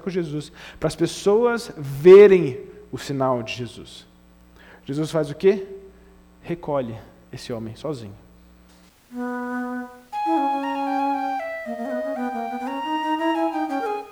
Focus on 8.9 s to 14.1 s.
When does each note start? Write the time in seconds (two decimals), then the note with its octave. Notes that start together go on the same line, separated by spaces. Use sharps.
9.11 B3
10.13 G#5
10.26 E4
10.37 C#4
10.51 C#4
10.63 A#5
10.75 G#5
10.87 G5
10.99 G#5
11.14 G5
11.40 E5
11.65 A#3 D#5
11.78 A#3
11.85 C#4
11.91 B3
12.04 C#4
12.16 B3 G5
12.34 A#3
12.50 B3
12.60 B3
12.67 C#4 A#5
12.84 D#4
13.02 D#4
13.19 E4 A#5
13.35 E4 G#5
13.52 D#4 G5
13.69 C#4 G5
13.81 A#4
13.86 G#4 G#5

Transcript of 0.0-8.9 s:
com Jesus, para as pessoas verem o sinal de Jesus. Jesus faz o quê? Recolhe esse homem sozinho.